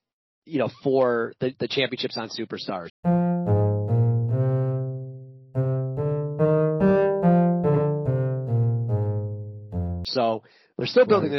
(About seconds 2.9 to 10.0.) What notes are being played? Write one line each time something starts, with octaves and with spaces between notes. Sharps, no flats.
F3
G#2
A#2
C3
C3
D3
D#3
G3
F3
D3
C3
A#2
G#2
F2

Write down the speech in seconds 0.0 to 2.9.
you know, for the, the championships on Superstars.